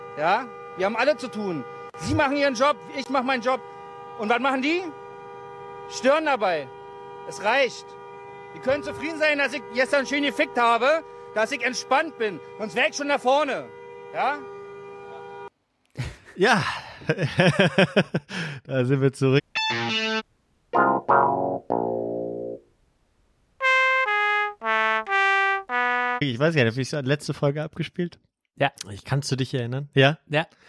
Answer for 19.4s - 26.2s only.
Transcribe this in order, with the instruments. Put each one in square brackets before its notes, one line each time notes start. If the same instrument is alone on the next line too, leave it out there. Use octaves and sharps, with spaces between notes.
[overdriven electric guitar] A5
A#2
A3
[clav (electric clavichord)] C2 G#3 F4 A#4
F#2 A#2 C#3
A#1
[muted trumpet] C5
G#4
A3
G4
B3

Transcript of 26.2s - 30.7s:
Ich weiß gar nicht, habe ich die letzte Folge abgespielt? Ja. Ich kannst du dich erinnern? Ja? Ja.